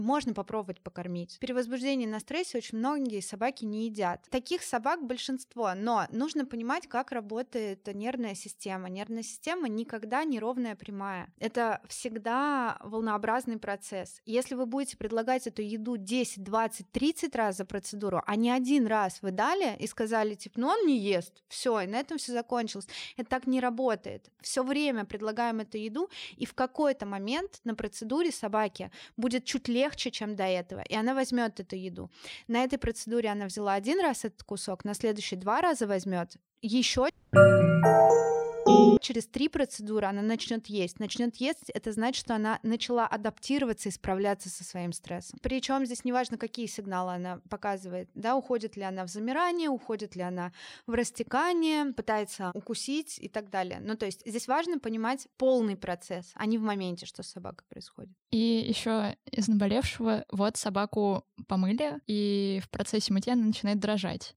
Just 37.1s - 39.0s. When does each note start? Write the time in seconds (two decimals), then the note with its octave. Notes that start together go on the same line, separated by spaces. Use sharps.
37.33 A2 C3 F#3 D5 F6
37.61 E3
37.83 A4 E5 G5 A#5
38.10 A#4
38.66 F#3 G#3 A#3 B3 G4 G#4